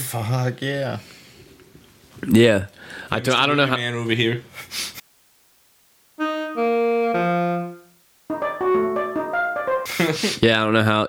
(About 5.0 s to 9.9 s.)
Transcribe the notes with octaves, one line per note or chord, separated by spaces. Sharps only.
D#4
A#3
F3
D#4
D5
F#4
A3
D5
D#4
F5
D5
C5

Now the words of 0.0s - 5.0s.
Fuck yeah. Yeah, I, to- I don't know how. man over here.